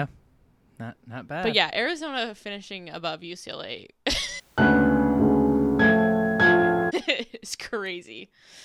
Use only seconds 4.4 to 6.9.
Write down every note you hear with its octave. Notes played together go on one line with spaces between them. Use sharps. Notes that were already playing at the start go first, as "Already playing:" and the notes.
D2 C#3 G#3 B3 D4 F#6
D2 C#3 G#3 B3 D4
A2 F3 A3 F4 G#6
A2 F3 A3 F4 G#6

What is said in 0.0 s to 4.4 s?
Yeah. Not not bad. but yeah, Arizona finishing above UCLA